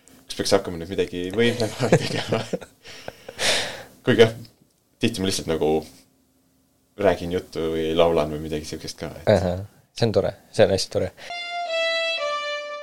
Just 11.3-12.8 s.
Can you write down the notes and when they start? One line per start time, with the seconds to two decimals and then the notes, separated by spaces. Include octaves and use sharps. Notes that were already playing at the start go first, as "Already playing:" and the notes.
Already playing: F5
11.69 E5
12.20 D5